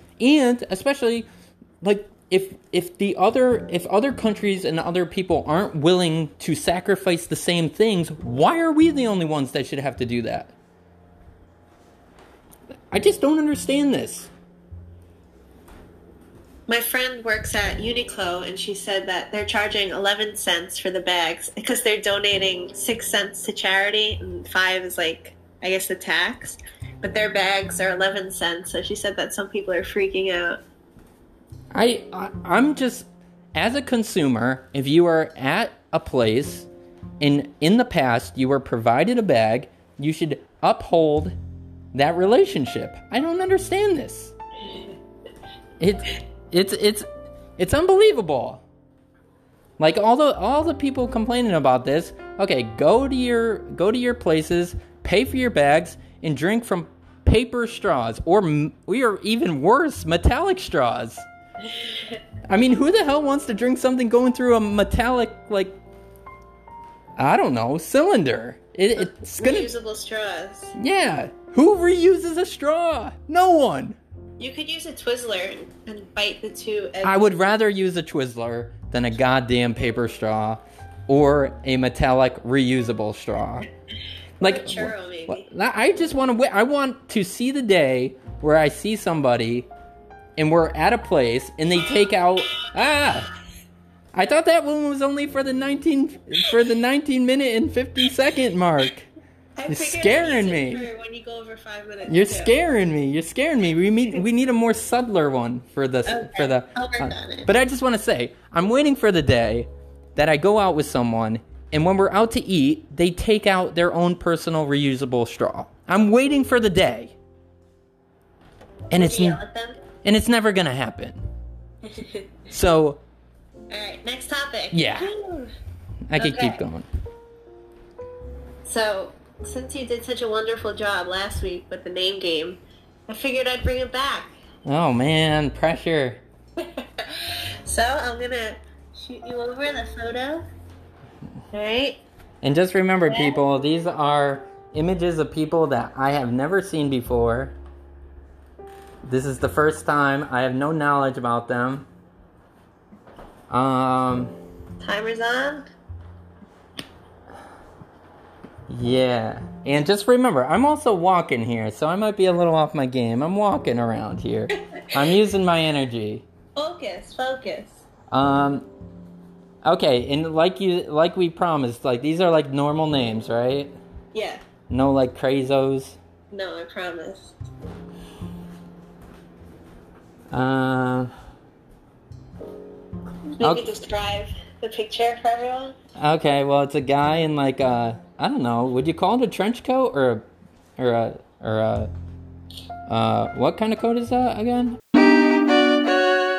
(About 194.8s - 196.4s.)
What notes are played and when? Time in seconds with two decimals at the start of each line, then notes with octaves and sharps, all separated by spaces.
194.94 B3 D4 D#4 G4
195.47 F#4 D5
195.85 F#4 C#5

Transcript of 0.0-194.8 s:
and especially like if if the other if other countries and other people aren't willing to sacrifice the same things, why are we the only ones that should have to do that? I just don't understand this. My friend works at Uniqlo, and she said that they're charging 11 cents for the bags because they're donating 6 cents to charity, and 5 is like, I guess, the tax. But their bags are 11 cents, so she said that some people are freaking out. I, I I'm just as a consumer, if you are at a place and in the past you were provided a bag, you should uphold that relationship. I don't understand this. It's it's it's it's unbelievable. Like all the all the people complaining about this, okay, go to your go to your places, pay for your bags, and drink from paper straws, or we are even worse, metallic straws. I mean, who the hell wants to drink something going through a metallic like I don't know cylinder? It, it's gonna Reusable straws. yeah. Who reuses a straw? No one. You could use a Twizzler and, bite the two ends. I would rather use a Twizzler than a goddamn paper straw or a metallic reusable straw. Like, churro, maybe. I just want to. I want to see the day where I see somebody, and we're at a place, and they take out. Ah, I thought that one was only for the nineteen for the nineteen minute and fifty second mark. I You're scaring me. When you go over five minutes. You're too. scaring me. You're scaring me. We need we need a more subtler one for the Okay, for the. Uh. But I just want to say, I'm waiting for the day that I go out with someone, and when we're out to eat, they take out their own personal reusable straw. I'm waiting for the day, and it's Yell at them. and it's never gonna happen. So All right, next topic. Yeah. Woo. I could Okay. keep going. So, since you did such a wonderful job last week with the name game, I figured I'd bring it back. Oh man, pressure. so, I'm gonna shoot you over the photo. Alright? And just remember, people, these are images of people that I have never seen before. This is the first time. I have no knowledge about them. Um, Timer's on. Yeah. And just remember, I'm also walking here, so I might be a little off my game. I'm walking around here. I'm using my energy. Focus, focus. Um, okay, and like you, like we promised, like these are like normal names, right? Yeah. No like crazos. No, I promise. Uh, Maybe Okay. describe the picture for everyone. okay, well, it's a guy in like a, I don't know, would you call it a trench coat or a, or a, or a, uh, what kind of coat is that again?